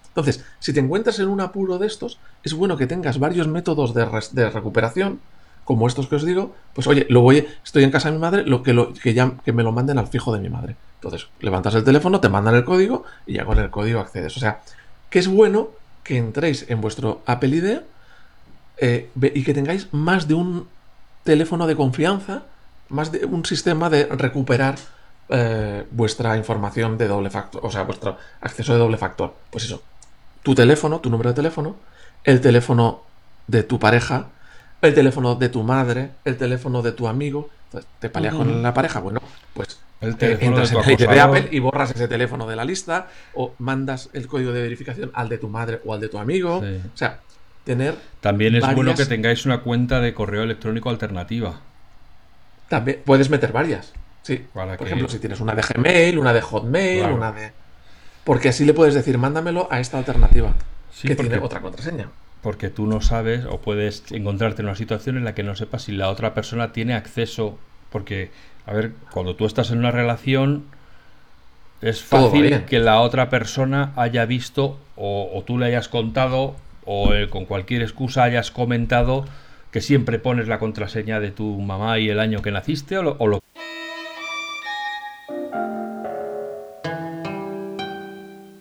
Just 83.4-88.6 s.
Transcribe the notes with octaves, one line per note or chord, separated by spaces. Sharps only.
E4 D#5
D6
G#5 A#6
C4 D4 F4 D5
A3 F4 G4 D#5 F5 G5
G#4 C#5 D5 E5 F#5
E3
G3
G5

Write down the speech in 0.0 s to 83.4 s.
Entonces, si te encuentras en un apuro de estos, es bueno que tengas varios métodos de, recuperación, como estos que os digo, pues oye, lo voy, estoy en casa de mi madre, lo que, me lo manden al fijo de mi madre. Entonces, levantas el teléfono, te mandan el código y ya con el código accedes. O sea, que es bueno que entréis en vuestro Apple ID eh, y que tengáis más de un teléfono de confianza, más de un sistema de recuperar eh, vuestra información de doble factor, o sea, vuestro acceso de doble factor. Pues eso, tu teléfono, tu número de teléfono, el teléfono de tu pareja, el teléfono de tu madre, el teléfono de tu amigo. te peleas con la pareja, bueno, pues el entras en el de Apple y borras ese teléfono de la lista o mandas el código de verificación al de tu madre o al de tu amigo. O sea, tener. También es bueno que tengáis una cuenta de correo electrónico alternativa. También puedes meter varias. Sí. Por ejemplo, si tienes una de Gmail, una de Hotmail, una de. Porque así le puedes decir, mándamelo a esta alternativa, que tiene otra contraseña. Porque tú no sabes o puedes encontrarte en una situación en la que no sepas si la otra persona tiene acceso. Porque, a ver, cuando tú estás en una relación, es fácil que la otra persona haya visto o, tú le hayas contado o con cualquier excusa hayas comentado que siempre pones la contraseña de tu mamá y el año que naciste o lo,